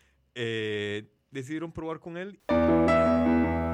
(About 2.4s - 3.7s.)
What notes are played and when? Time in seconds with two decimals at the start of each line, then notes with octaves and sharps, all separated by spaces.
2.49 E2 D5
2.68 E3
2.87 E3 E5
3.06 E2
3.26 E2
3.44 E2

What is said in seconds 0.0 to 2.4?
Eh, decidieron probar con él.